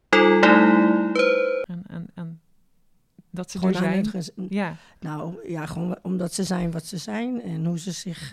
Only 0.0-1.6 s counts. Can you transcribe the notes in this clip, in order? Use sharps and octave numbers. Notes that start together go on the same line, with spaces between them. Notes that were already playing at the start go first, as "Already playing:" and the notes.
G3 D#4 F4 A4
G3 A3 D#4 E4
B4 C5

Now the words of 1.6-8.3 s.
aan, aan, aan dat ze Gewoon er zijn? gez- Ja, Nou, ja, gewoon omdat ze zijn wat ze zijn en hoe ze zich